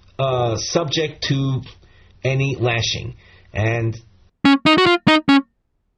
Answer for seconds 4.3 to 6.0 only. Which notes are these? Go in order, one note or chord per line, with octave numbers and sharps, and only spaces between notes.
C#4
D#4
F#4
F4
D#4
C#4